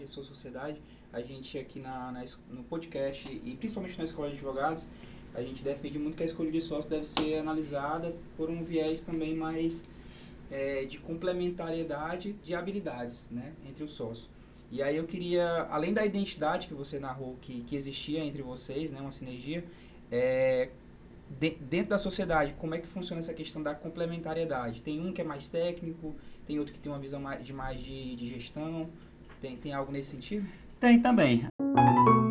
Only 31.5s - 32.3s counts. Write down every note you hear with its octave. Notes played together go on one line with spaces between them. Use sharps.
C#4
B2 G#5
B2 A5
B5
A3 C#6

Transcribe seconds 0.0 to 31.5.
a sua sociedade, a gente aqui na, na, no podcast e principalmente na Escola de Advogados, a gente defende muito que a escolha de sócio deve ser analisada por um viés também mais é, de complementariedade de habilidades né, entre os sócios. E aí eu queria, além da identidade que você narrou que, que existia entre vocês, né, uma sinergia, é, de, dentro da sociedade, como é que funciona essa questão da complementariedade? Tem um que é mais técnico, tem outro que tem uma visão mais, de mais de, de gestão, tem, tem algo nesse sentido? Tem também.